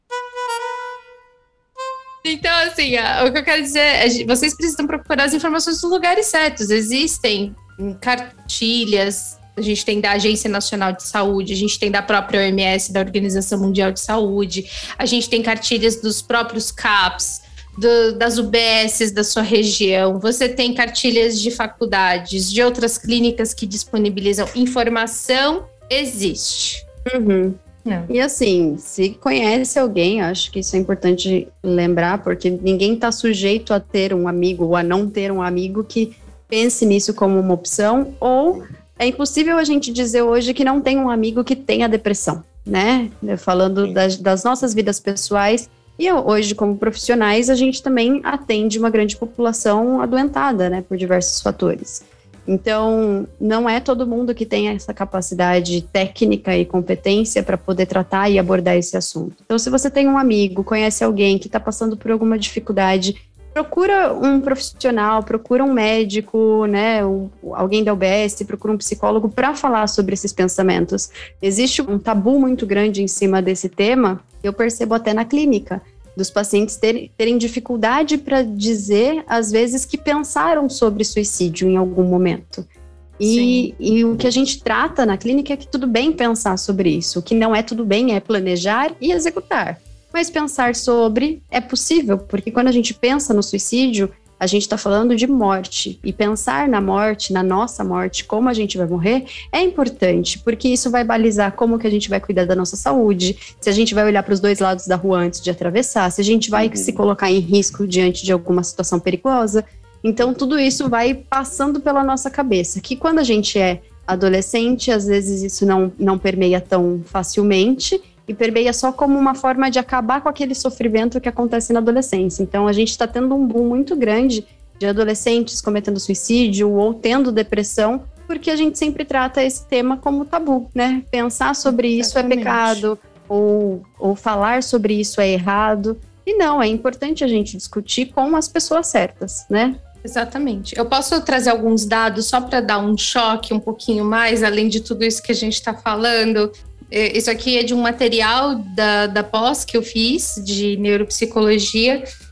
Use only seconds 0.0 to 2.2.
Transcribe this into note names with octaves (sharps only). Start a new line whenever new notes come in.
B4
B4
A#4
B4
C5